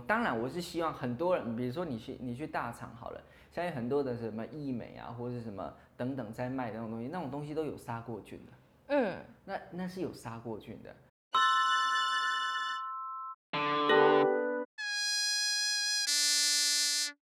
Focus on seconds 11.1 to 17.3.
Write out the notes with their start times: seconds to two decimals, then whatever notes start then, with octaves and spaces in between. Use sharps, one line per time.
11.35 C6 E6 F#6 A6
13.54 D3
13.89 B3 D4 G4 A4 B4
14.80 G#5
16.07 D4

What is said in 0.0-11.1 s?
当然，我是希望很多人，比如说你去你去大厂好了，现在很多的什么医美啊，或者是什么等等在卖的那种东西，那种东西都有杀过菌的。嗯，那那是有杀过菌的。